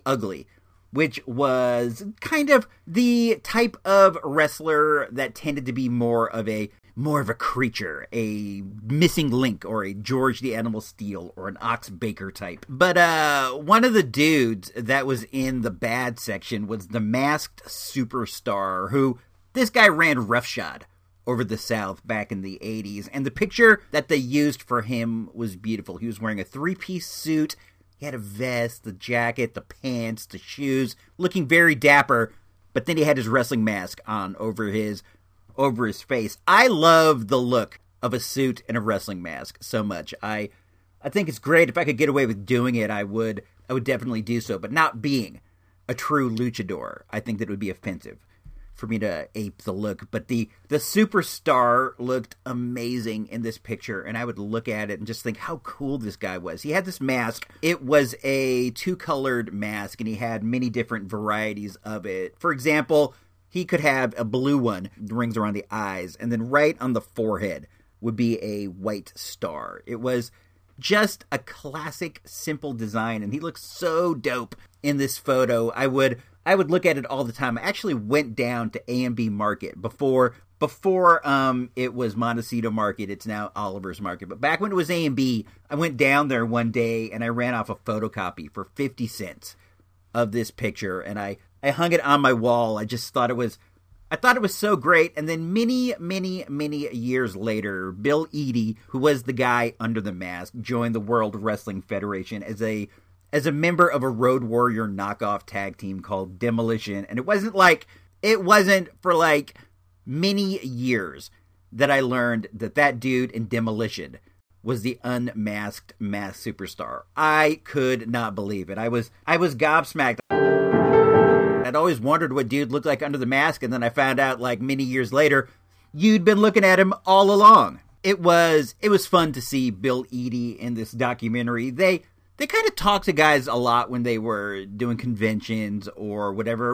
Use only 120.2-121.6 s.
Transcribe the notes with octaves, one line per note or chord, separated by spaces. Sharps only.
F#1 F#2 D3 G4
F#1 E2 B2 A3 G4
G4
A4
A4
F#1 E2 D3 A3 G4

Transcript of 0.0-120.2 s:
ugly, which was kind of the type of wrestler that tended to be more of a more of a creature, a missing link, or a George the Animal Steele, or an Ox Baker type. But uh, one of the dudes that was in the bad section was the masked superstar who this guy ran roughshod over the South back in the 80s. And the picture that they used for him was beautiful. He was wearing a three piece suit, he had a vest, the jacket, the pants, the shoes, looking very dapper. But then he had his wrestling mask on over his over his face. I love the look of a suit and a wrestling mask so much. I I think it's great. If I could get away with doing it, I would I would definitely do so, but not being a true luchador. I think that would be offensive for me to ape the look, but the the superstar looked amazing in this picture and I would look at it and just think how cool this guy was. He had this mask. It was a two-colored mask and he had many different varieties of it. For example, he could have a blue one, rings around the eyes, and then right on the forehead would be a white star. It was just a classic, simple design, and he looks so dope in this photo. I would I would look at it all the time. I actually went down to A&B Market before before um it was Montecito Market. It's now Oliver's Market. But back when it was A and B, I went down there one day and I ran off a photocopy for 50 cents of this picture and I I hung it on my wall. I just thought it was I thought it was so great. And then many, many, many years later, Bill Eadie, who was the guy under the mask, joined the World Wrestling Federation as a as a member of a Road Warrior knockoff tag team called Demolition. And it wasn't like it wasn't for like many years that I learned that that dude in Demolition was the unmasked masked superstar. I could not believe it. I was I was gobsmacked.